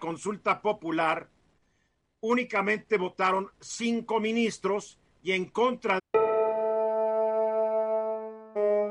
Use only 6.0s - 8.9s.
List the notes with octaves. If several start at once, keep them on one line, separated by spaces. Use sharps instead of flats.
A3 A4
G#3